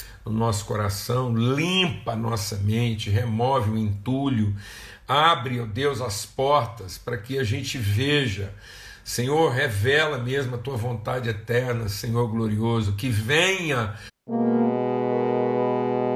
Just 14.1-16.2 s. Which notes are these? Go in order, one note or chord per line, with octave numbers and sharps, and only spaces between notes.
B2 G#3 A#3
A#4
B4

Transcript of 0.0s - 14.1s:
no nosso coração, limpa a nossa mente, remove o entulho, abre, ó Deus, as portas para que a gente veja Senhor, revela mesmo a tua vontade eterna, Senhor glorioso, que venha